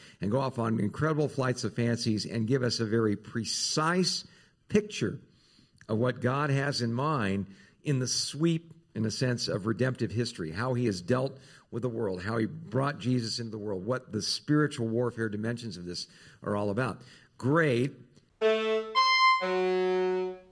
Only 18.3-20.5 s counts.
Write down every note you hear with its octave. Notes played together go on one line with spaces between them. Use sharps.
A3
C6
F#3